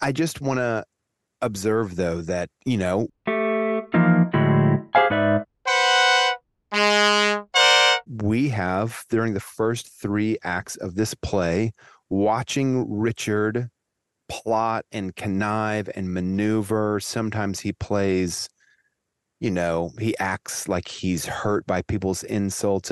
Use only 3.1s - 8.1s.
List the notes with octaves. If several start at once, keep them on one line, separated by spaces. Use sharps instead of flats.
A3 G4
E3 F3 A#3 D#4 F4
A2 D3 F3 G#3 E4 F#4
G4 G#4 C5 F5 G#5
G#2 D#4 B4 D5 E5
B4 C5 F#5
G#3
A#4 C5 D5 F#5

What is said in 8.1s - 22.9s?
we have during the first three acts of this play, watching Richard plot and connive and maneuver. Sometimes he plays, you know, he acts like he's hurt by people's insults,